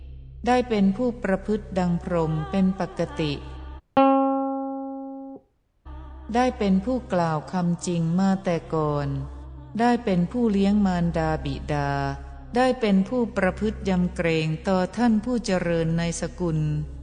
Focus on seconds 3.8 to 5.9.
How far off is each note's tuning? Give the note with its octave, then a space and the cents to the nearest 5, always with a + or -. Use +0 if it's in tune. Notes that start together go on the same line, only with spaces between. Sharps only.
C#4 -45